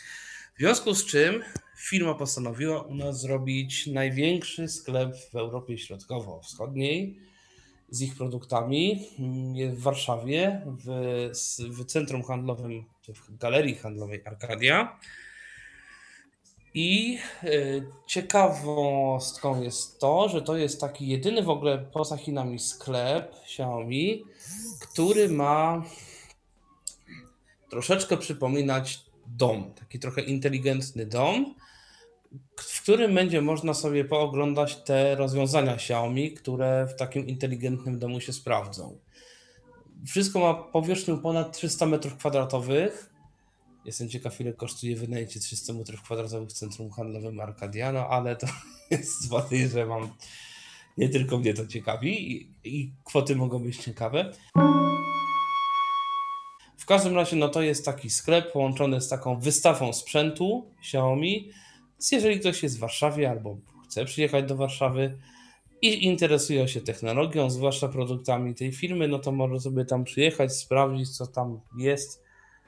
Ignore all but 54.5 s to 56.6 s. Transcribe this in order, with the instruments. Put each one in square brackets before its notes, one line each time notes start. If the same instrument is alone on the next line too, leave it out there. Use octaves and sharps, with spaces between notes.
[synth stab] E3 C#4 D4 [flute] C#6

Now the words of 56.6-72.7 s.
W każdym razie, no to jest taki sklep połączony z taką wystawą sprzętu Xiaomi. Więc jeżeli ktoś jest w Warszawie albo chce przyjechać do Warszawy i interesuje się technologią, zwłaszcza produktami tej firmy, no to może sobie tam przyjechać, sprawdzić, co tam jest.